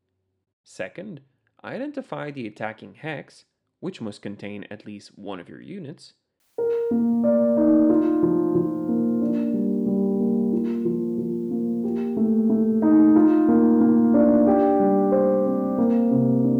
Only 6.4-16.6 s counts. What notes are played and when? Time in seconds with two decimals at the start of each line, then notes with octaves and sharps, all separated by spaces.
6.58 A#4
6.91 A#3
7.24 D5
7.57 D#4
7.89 F4
8.23 F3
8.55 F3
8.89 A#3
9.21 D4
9.54 G3
9.86 G3
10.20 A#3
10.52 F4
10.85 F3
11.18 F3
11.51 A#3
11.84 G4
12.17 A3
12.49 A3
12.82 D#4
13.16 F4
13.48 A#3
13.81 A#3
14.14 D4
14.47 G4
14.80 G3
15.12 C5
15.45 C4
15.78 A#3
16.11 C3
16.44 D4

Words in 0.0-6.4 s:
Second, identify the attacking hex, which must contain at least one of your units,